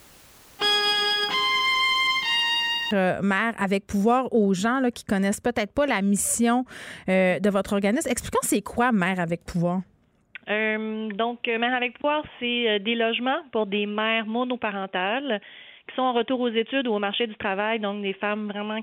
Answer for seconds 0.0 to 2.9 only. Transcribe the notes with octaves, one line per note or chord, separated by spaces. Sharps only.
G#4 G#6
C6
A#5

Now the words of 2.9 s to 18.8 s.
euh, Mère avec pouvoir aux gens là, qui connaissent peut-être pas la mission euh, de votre organisme. Expliquons c'est quoi Mère avec pouvoir? Euh, donc, euh, Mère avec pouvoir, c'est euh, des logements pour des mères monoparentales qui sont en retour aux études ou au marché du travail, donc des femmes vraiment